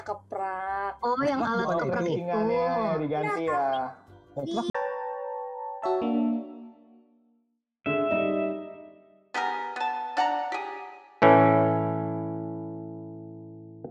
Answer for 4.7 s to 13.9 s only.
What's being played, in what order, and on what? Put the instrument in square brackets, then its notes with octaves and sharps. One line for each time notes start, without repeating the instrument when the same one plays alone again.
[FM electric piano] B4 C#5 G5 A5 A#5
F#4 C#5 E5 A5
A#3 D4
[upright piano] D3 G#3 [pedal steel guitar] E5
[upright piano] G3 D#4
[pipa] B3 G4 G#4 A#4
B3 A5
D4 F#5 A5 A#5
G4 G#4
[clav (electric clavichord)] A2 E3 C#4